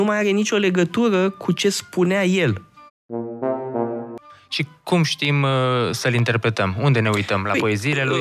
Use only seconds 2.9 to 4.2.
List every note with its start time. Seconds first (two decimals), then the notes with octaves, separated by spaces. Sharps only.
3.10 A#2
3.42 C3
3.74 A#2